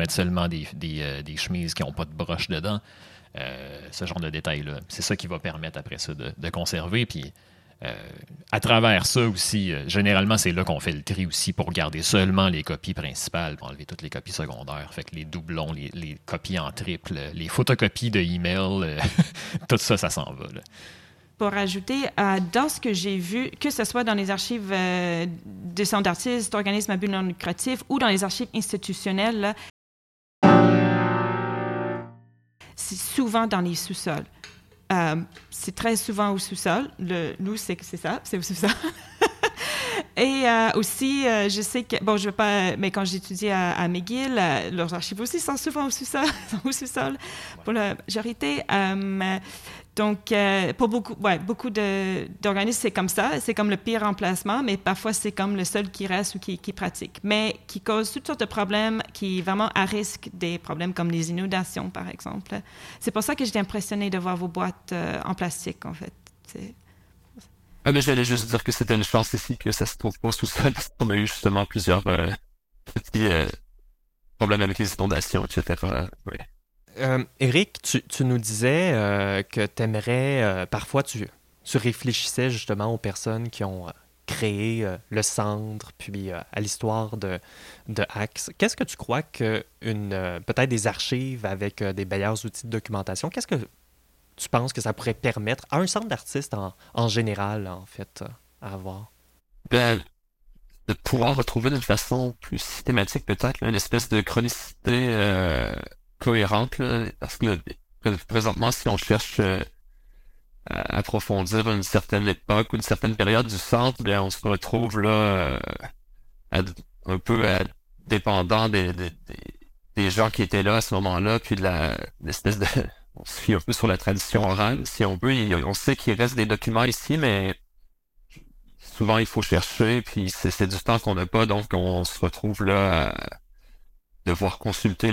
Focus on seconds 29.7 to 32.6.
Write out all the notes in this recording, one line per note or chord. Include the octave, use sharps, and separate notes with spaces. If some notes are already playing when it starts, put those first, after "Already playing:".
A#2 F3 F#3 D4 G4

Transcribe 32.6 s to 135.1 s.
c'est souvent dans les sous-sols. c'est très souvent au sous-sol. nous, c'est ça, c'est au sous-sol. Et euh, aussi, euh, je sais que, bon, je veux pas, mais quand j'étudiais à, McGill, euh, leurs archives aussi sont souvent au sous-sol, au sous-sol pour la majorité. donc, pour beaucoup, ouais, beaucoup d'organismes, c'est comme ça, c'est comme le pire emplacement, mais parfois c'est comme le seul qui reste ou qui, qui, pratique, mais qui cause toutes sortes de problèmes, qui vraiment à risque des problèmes comme les inondations, par exemple. C'est pour ça que j'étais impressionnée de voir vos boîtes en plastique, en fait. Ah, mais j'allais juste dire que c'était une chance ici que ça se trouve pas sous sol, parce qu'on a eu justement plusieurs euh, petits euh, problèmes avec les inondations, etc. Euh, Eric, tu, nous disais que tu aimerais, parfois tu, tu réfléchissais justement aux personnes qui ont créé le centre, puis à l'histoire de, de Axe. Qu'est-ce que tu crois que une peut-être des archives avec des meilleurs outils de documentation, qu'est-ce que tu penses que ça pourrait permettre à un centre d'artistes en, général, en fait, à avoir? Ben, de pouvoir retrouver d'une façon plus systématique, peut-être, une espèce de chronicité euh, cohérente, parce que présentement, si on cherche euh, à approfondir une certaine époque ou une certaine période du centre, bien, on se retrouve là euh, un peu dépendant des, des, des, gens qui étaient là à ce moment-là, puis de l'espèce de on se fie un peu sur la tradition orale, si on veut. on sait qu'il reste des documents ici, mais souvent il faut chercher, puis c'est du temps qu'on n'a pas, donc on se retrouve là à devoir consulter